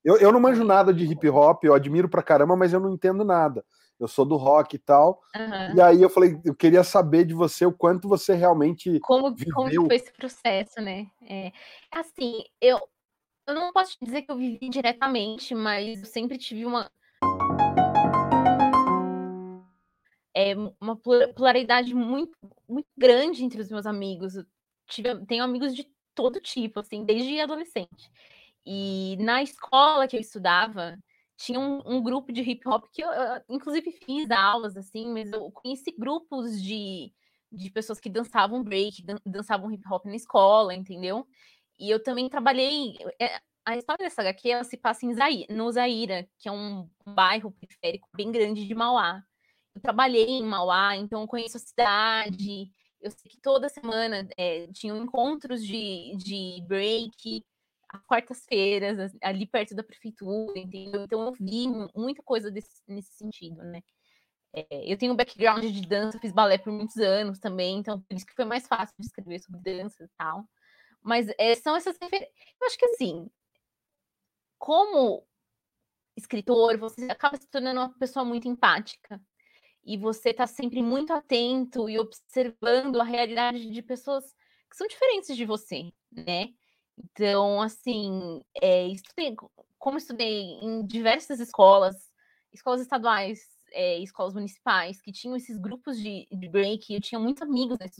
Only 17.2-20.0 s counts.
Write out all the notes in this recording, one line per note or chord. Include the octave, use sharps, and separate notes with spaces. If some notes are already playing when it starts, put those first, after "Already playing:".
F#2 C6
C#6
F#1
G#5
F#1 F#5
G#5
F#1
C6
C4 A#5
F#5
C4 G#5
C6
F#3 C6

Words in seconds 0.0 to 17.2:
Eu, eu não manjo nada de hip hop, eu admiro pra caramba, mas eu não entendo nada. Eu sou do rock e tal. Uhum. E aí eu falei, eu queria saber de você o quanto você realmente. Como, viveu. como foi esse processo, né? É, assim, eu, eu não posso dizer que eu vivi diretamente, mas eu sempre tive uma